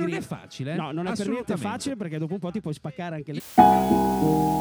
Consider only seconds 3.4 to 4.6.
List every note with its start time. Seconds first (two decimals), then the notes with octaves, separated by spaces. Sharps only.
3.58 C2 F#5 G#5
3.90 C2
4.21 D#3